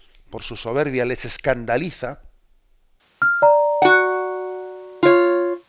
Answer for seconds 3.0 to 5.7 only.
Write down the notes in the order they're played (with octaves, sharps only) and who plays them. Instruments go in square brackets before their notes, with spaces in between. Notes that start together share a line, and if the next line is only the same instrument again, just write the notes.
[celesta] F6
D5 A#5
[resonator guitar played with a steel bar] F#4 F#5
F4 C#5